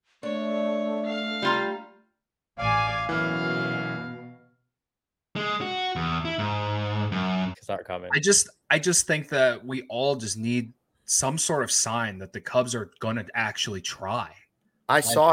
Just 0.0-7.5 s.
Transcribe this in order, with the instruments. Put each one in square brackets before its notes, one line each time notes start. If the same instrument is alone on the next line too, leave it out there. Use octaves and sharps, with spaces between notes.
[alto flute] A3 [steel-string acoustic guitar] D4 [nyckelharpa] C#5
[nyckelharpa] F5
[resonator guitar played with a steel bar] G3 F4 A#5
[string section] A1 G#5 [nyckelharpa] D5 [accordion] F5
[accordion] F#2 [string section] B2 [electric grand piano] E3 [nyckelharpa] F5
[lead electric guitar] G#3
F#4
E2
E4
G#2
F#2